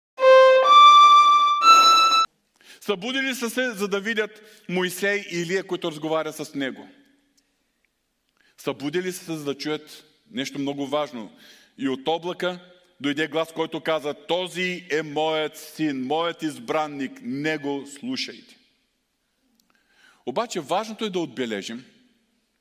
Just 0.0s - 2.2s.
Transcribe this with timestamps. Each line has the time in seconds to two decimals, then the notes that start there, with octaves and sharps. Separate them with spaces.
0.20 C5
0.65 D6
1.64 E6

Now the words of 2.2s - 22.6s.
Събудили са се, за да видят Моисей и Илия, които разговарят с него. Събудили са се, за да чуят нещо много важно. И от облака дойде глас, който каза, този е моят син, моят избранник, него слушайте. Обаче важното е да отбележим,